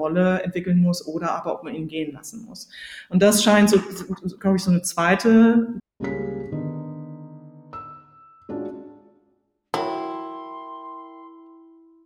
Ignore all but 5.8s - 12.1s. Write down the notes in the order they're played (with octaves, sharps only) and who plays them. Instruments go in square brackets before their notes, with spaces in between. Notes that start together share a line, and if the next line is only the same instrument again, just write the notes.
[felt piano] C#2 G3 A#3 C#4 G#4 B6
D3 D#3 B3 D#4
E6
G#3 C#4 D4 F4 F#4
[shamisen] F#3 [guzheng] E4 [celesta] A#4 E5 G5 [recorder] C6